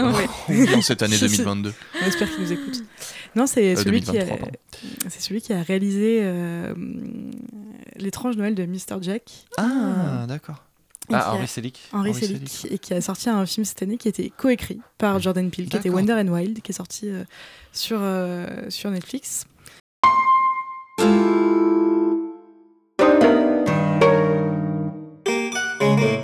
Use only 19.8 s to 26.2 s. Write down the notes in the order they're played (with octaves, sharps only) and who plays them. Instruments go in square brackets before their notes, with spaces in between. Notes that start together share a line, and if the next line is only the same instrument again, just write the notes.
[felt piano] C6
[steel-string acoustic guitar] G#3 E4 F4 G4 A4
[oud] D4 D#4 [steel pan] G4 C5 D#6
[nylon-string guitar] B3 [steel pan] A#4 E5 F5
[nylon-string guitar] G2 D#3
[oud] A#4 [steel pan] C#5 C#6
[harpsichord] A#3 G4
F#5 D6
C#3 G#3
A2 A#3